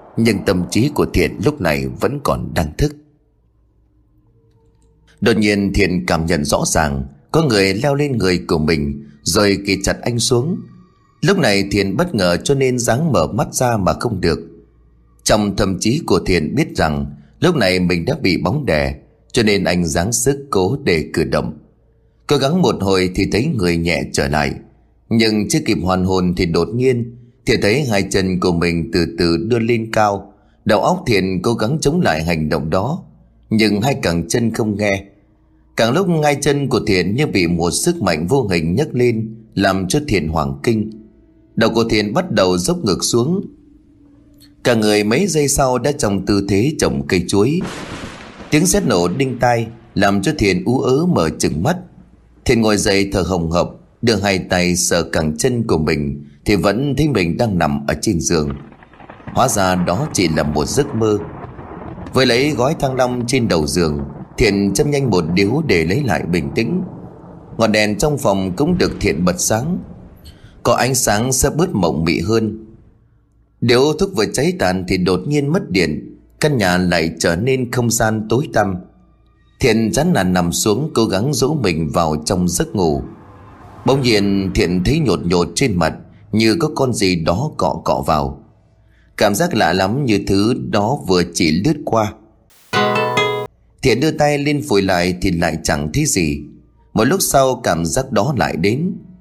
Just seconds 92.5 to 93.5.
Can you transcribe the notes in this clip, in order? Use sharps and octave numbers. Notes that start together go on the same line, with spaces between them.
B2 G#3 B4
A4
G#4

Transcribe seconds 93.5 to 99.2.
Thiện đưa tay lên phổi lại thì lại chẳng thấy gì. Một lúc sau cảm giác đó lại đến,